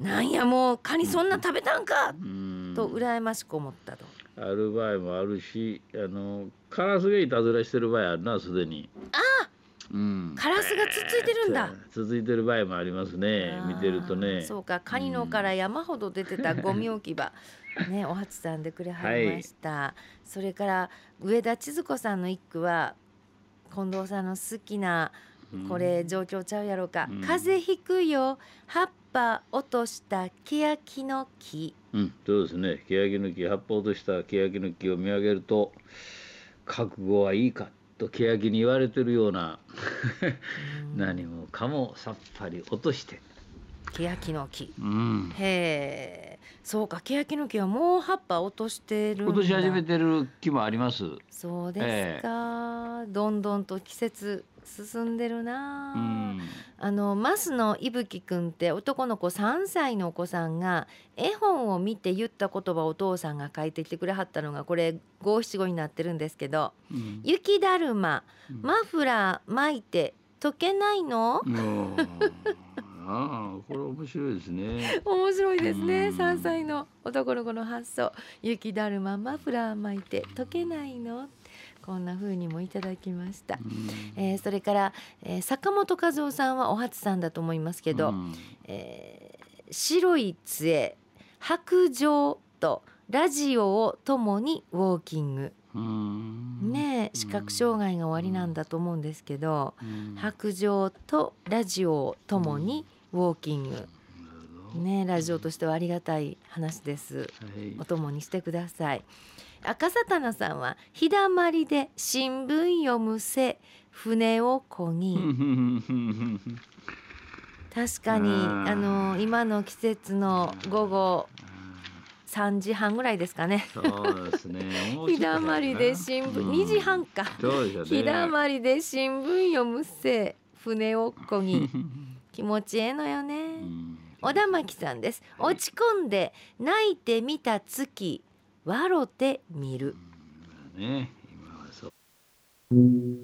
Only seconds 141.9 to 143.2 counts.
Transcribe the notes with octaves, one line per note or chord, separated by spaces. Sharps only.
B2